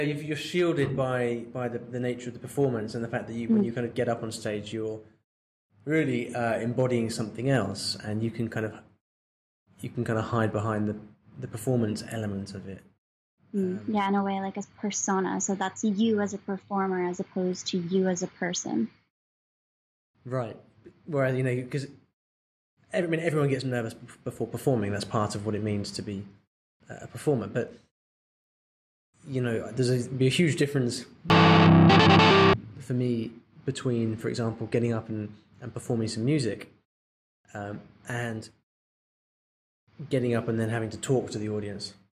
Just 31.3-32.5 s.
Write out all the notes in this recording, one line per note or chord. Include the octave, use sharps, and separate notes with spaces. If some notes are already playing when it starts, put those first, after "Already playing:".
Already playing: G2 E3 A4
G2 E3 G4
A4
G4
A4
G4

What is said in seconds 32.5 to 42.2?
for me between, for example, getting up and, and performing some music, um, and getting up and then having to talk to the audience